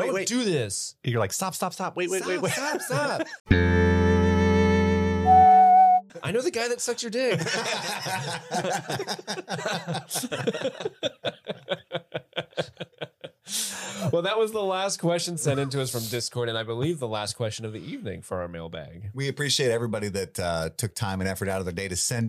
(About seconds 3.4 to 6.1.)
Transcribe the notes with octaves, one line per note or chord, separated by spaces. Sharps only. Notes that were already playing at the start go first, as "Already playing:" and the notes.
F2 G3 A4
F#5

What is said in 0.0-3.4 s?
I don't wait. do this. You're like, stop, stop, stop. Wait, wait, stop, wait, wait. stop, stop.